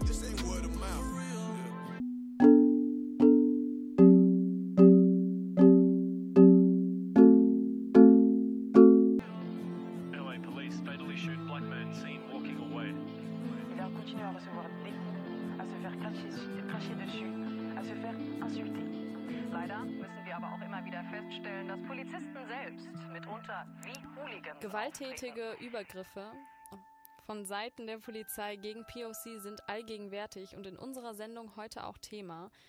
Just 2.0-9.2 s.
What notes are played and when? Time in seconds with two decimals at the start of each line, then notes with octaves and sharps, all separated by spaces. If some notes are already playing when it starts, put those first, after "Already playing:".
Already playing: B3
2.40 B3 D4 A4
3.20 B3 D4 A4
3.98 F#3 C4 G4
4.78 F#3 C4 G4
5.57 F#3 C4 G4
6.36 F#3 C4 G4
7.16 A3 C4 F#4 A4
7.95 A3 C4 F#4 A4
8.74 A3 C4 F#4 A4